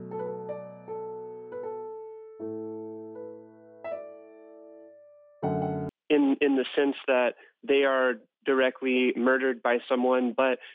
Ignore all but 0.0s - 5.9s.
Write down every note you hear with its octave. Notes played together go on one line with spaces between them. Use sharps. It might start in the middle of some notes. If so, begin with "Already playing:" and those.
Already playing: B2 F#3 A3
A4
B4
A4
D5
A4
B4
A4
A2 A3
B4
E5
D5
F#2 D3 A3 F#5
F#5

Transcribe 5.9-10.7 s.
in in the sense that they are directly murdered by someone, but